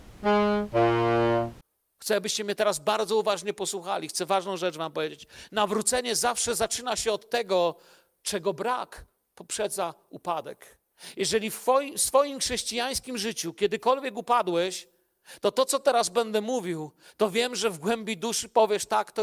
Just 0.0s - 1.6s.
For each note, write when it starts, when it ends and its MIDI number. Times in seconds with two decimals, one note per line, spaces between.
0.24 0.61 56
0.74 1.46 46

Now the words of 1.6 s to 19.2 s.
Chcę, abyście mnie teraz bardzo uważnie posłuchali. Chcę ważną rzecz Wam powiedzieć. Nawrócenie zawsze zaczyna się od tego, czego brak poprzedza upadek. Jeżeli w swoim chrześcijańskim życiu kiedykolwiek upadłeś, to to, co teraz będę mówił, to wiem, że w głębi duszy powiesz tak, to